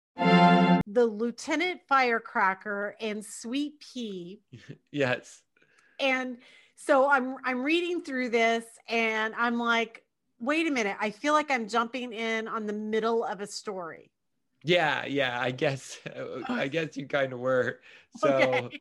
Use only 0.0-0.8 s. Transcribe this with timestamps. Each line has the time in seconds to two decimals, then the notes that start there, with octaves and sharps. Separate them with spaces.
0.20 F3 F#3 C4 F4 A4 F5